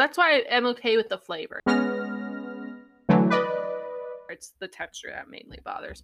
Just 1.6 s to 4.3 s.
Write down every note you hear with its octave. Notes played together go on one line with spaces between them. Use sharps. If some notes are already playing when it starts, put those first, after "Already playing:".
G#3 B3 C#4 F6 A#6
D3 E3 F#3 A3
B4 D5 D#5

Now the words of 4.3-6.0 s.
It's the texture that mainly bothers